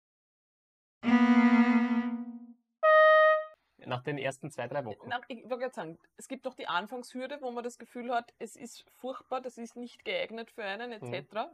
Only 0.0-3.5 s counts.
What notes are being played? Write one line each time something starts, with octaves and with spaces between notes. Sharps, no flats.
A#3 B3
D#5